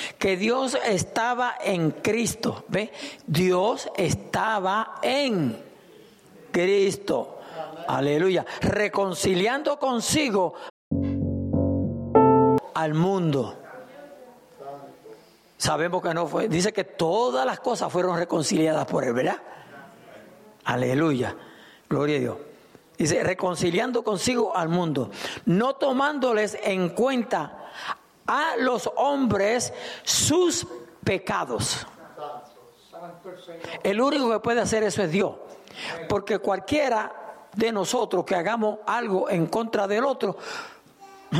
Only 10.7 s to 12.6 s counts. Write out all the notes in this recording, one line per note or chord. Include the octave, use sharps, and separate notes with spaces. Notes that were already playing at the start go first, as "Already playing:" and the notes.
F#1
F#1
F#1
F#1
C3 A4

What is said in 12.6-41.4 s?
al mundo. Sabemos que no fue. Dice que todas las cosas fueron reconciliadas por él, ¿verdad? Aleluya. Gloria a Dios. Dice, reconciliando consigo al mundo, no tomándoles en cuenta a los hombres sus pecados. El único que puede hacer eso es Dios. Porque cualquiera de nosotros que hagamos algo en contra del otro,